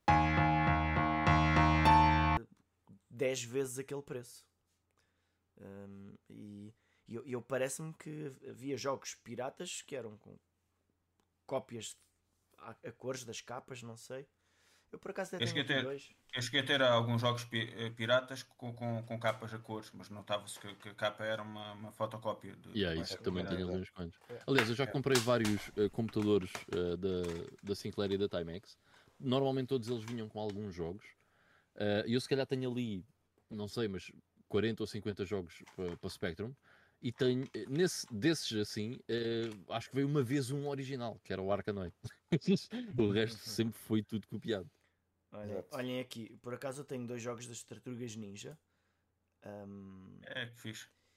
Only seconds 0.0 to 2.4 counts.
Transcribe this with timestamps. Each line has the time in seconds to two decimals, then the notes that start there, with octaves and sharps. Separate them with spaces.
0.08 D#2 G#5
0.37 D#2
0.67 D#2
0.96 D#2
1.27 D#2
1.56 D#2
1.85 D#2 A5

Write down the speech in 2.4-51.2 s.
10 vezes aquele preço. Hum, e eu, eu parece-me que havia jogos piratas que eram com cópias a, a cores das capas, não sei. Eu por acaso até Eu tenho ter- dois. Eu cheguei a ter alguns jogos eh, piratas com, com, com capas a cores, mas notava-se que, que a capa era uma, uma fotocópia. De, E é de isso, também época. tenho ali uns quantos. Aliás, eu já comprei vários eh, computadores eh, da, da Sinclair e da Timex. Normalmente todos eles vinham com alguns jogos. Eh, E eu se calhar tenho ali, não sei, mas 40 ou 50 jogos para Spectrum. E tenho, nesse, desses assim, eh, acho que veio uma vez um original, que era o Arkanoid. o resto sempre foi tudo copiado. Olhem, Exato. olhem aqui, por acaso eu tenho dois jogos das Tartarugas Ninja. Ahm, É, que fixe.